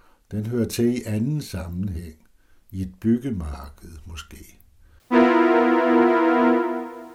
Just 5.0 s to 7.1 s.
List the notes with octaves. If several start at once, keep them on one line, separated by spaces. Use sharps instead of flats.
B3 E4 F4 A#4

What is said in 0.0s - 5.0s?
Den hører til i anden sammenhæng, i et byggemarked måske.